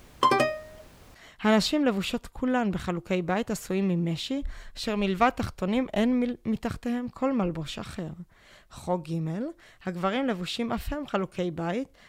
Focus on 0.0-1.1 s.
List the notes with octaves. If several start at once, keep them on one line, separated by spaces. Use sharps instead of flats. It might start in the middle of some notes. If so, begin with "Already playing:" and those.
C6
G4
D#5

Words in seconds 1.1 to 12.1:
הנשים לבושות כולן בחלוקי בית עשויים ממשי, אשר מלבד תחתונים אין מל... מתחתיהם כל מלבוש אחר. חוק ג', הגברים לבושים אף הם חלוקי בית,